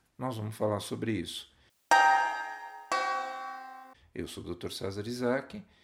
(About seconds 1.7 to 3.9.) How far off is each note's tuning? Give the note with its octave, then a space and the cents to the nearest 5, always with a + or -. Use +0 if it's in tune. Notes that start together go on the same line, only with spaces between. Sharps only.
G#4 +25 G5 +0 A#5 +0
C4 +0 F#4 +35